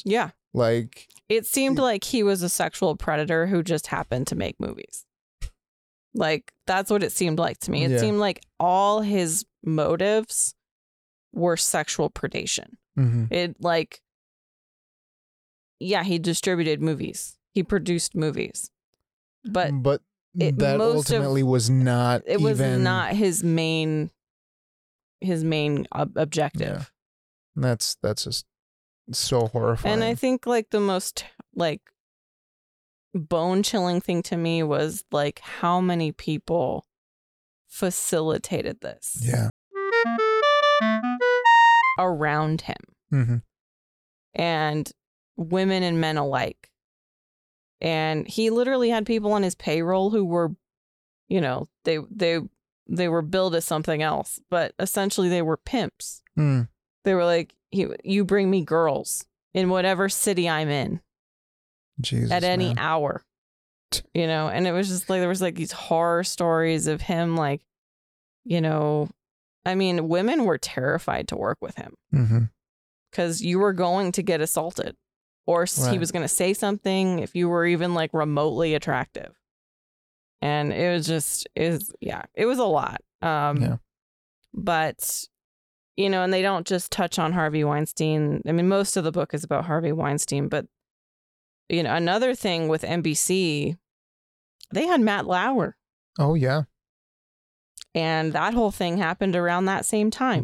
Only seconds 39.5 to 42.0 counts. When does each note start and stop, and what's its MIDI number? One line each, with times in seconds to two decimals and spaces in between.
39.74 39.88 67
39.91 40.02 70
40.05 40.17 58
40.18 40.40 69
40.42 40.60 74
40.62 40.77 74
40.81 40.97 57
41.03 41.14 59
41.21 41.38 71
41.45 41.78 82
41.83 41.92 84